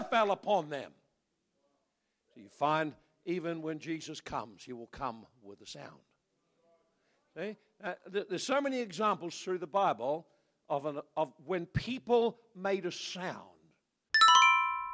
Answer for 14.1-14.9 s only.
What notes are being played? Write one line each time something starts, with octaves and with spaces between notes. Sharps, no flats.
A6
E6
B5
C6
D7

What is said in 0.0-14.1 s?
fell upon them. So you find even when Jesus comes, he will come with a sound. See? Uh, there's so many examples through the Bible of, an, of when people made a sound